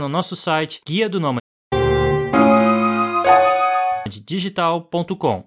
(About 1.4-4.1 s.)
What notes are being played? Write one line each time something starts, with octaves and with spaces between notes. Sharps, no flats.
D2 A#2 G4 C5
A2 C#4 F4 D#6
C#5 F#5 A5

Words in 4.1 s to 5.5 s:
digital.com.